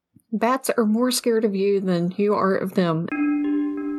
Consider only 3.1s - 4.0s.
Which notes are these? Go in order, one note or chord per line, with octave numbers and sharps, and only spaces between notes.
D4
G4
D4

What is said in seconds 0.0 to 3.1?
Bats are more scared of you than you are of them.